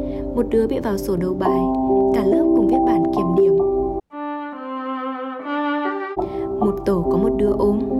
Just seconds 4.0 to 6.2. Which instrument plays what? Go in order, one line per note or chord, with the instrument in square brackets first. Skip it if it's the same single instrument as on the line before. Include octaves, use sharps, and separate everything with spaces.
[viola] D4
C4
D4
G4